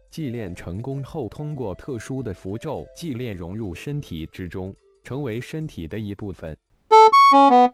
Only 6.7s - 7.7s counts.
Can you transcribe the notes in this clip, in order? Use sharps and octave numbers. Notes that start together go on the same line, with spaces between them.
A4
C#6
C#4
B3